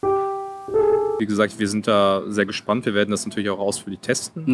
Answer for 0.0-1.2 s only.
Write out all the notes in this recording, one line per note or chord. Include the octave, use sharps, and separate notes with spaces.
G4
G4
A4
G#4
A4